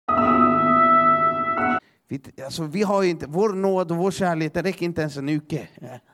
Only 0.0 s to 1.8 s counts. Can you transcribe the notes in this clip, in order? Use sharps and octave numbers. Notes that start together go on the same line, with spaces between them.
E5 D#6
E6
D#6
F#5 E6